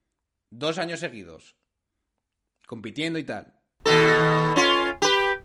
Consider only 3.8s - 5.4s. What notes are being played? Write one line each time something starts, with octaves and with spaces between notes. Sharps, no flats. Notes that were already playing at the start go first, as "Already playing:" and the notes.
D#2 B2 A4
C#4 F4
G4 B4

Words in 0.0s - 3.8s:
dos años seguidos, compitiendo y tal,